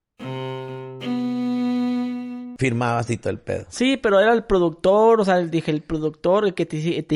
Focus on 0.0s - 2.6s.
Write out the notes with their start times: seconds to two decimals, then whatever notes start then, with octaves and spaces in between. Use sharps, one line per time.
0.19 C3
1.00 B3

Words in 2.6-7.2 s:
Firmabas y todo el pedo. Sí, pero era el productor, o sea, dije, el productor, el que te, dije- te